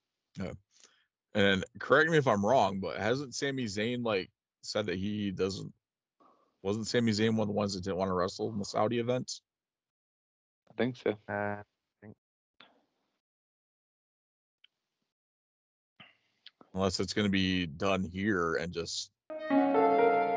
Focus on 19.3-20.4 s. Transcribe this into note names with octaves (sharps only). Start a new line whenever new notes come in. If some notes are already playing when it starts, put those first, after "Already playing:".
Already playing: D#4
D#5
C#4
F#5
F#5
A4 F5
A#4